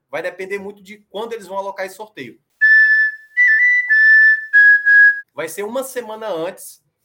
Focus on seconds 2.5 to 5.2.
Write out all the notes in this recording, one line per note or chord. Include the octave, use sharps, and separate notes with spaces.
A6
B6
A6
B6
A6
G#6
G#6